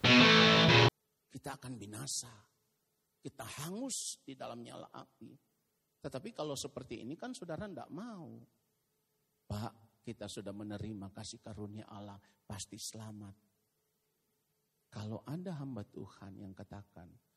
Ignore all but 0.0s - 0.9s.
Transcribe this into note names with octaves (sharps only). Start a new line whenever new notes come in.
B2
E3 A3
A#2 C#3